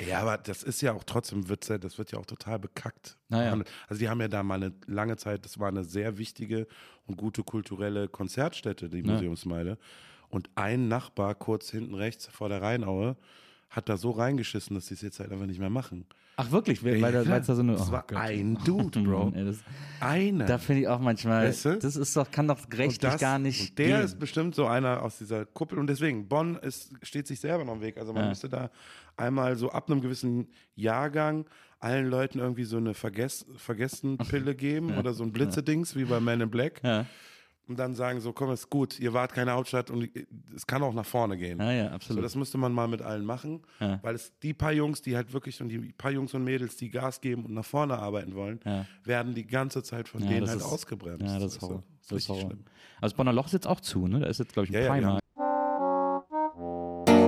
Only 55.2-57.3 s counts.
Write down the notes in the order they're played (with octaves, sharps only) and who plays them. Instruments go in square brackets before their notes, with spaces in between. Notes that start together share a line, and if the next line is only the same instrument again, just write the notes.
[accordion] C4 D4
F#3 C#4
D#4
F2
[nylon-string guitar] F#2 A#3 D4 [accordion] F#3